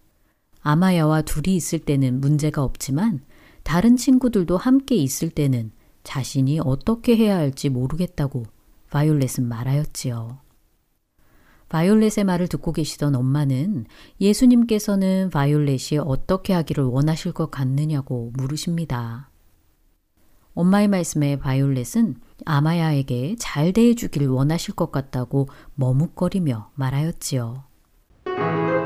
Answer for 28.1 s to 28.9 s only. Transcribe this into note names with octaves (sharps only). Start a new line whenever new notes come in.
F#4
A2 E3 G#4
G#4
C5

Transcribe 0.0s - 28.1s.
아마야와 둘이 있을 때는 문제가 없지만 다른 친구들도 함께 있을 때는 자신이 어떻게 해야 할지 모르겠다고 바이올렛은 말하였지요. 바이올렛의 말을 듣고 계시던 엄마는 예수님께서는 바이올렛이 어떻게 하기를 원하실 것 같느냐고 물으십니다. 엄마의 말씀에 바이올렛은 아마야에게 잘 대해주길 원하실 것 같다고 머뭇거리며 말하였지요.